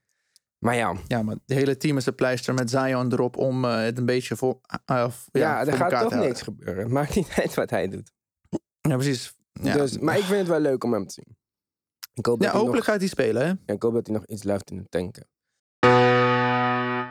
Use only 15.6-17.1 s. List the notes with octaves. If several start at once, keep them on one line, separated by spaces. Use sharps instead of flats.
B2 B3